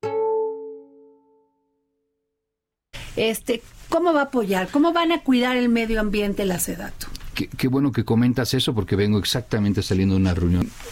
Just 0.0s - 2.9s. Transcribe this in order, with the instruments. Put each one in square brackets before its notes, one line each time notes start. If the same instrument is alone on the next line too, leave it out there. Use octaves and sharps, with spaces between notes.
[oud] C#4 A4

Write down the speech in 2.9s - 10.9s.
Este, ¿cómo va a apoyar? ¿Cómo van a cuidar el medio ambiente la Sedatu? Qué, qué, bueno que comentas eso porque vengo exactamente saliendo de una reunión.